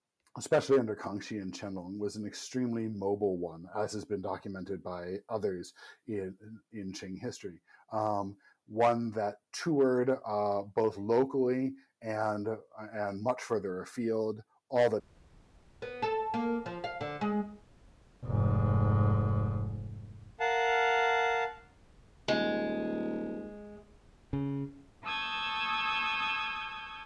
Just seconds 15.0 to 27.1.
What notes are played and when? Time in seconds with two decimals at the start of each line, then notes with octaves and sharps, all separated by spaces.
15.82 B3
16.02 A4
16.34 A#3
16.66 F3
16.84 F5
17.01 D3
17.21 G#3
18.25 F1 G#2
20.40 A#4 F5 F#5 A5
22.28 D#1 G#3
24.33 C#3
25.03 A5 C#6 D#6 E6 G6 G#6